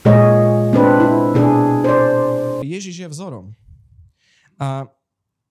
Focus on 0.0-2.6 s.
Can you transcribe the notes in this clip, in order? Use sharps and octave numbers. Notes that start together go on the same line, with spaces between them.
A#2 G#3 G#4 C#5 D#5
C4 D4 B4
E4
B2 D4 G#4
C5 D5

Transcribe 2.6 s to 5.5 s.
Ježiš je vzorom. A